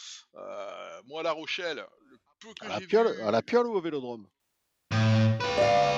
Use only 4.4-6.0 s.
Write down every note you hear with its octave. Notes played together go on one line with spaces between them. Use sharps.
A2
F4 B4
D5 F5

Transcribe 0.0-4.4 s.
Euh, moi, La Rochelle, le peu que À la, j'ai vu... à la piole ou au vélodrome?